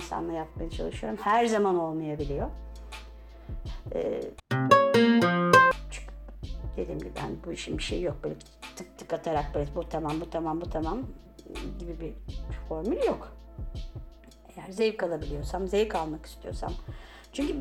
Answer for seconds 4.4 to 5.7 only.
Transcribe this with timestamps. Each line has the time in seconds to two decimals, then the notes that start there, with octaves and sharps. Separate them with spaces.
4.51 C3
4.71 C#5
4.94 A#3
5.22 F3
5.53 C5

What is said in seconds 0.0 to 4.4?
insanla yapmaya çalışıyorum. Her zaman olmayabiliyor. Ee,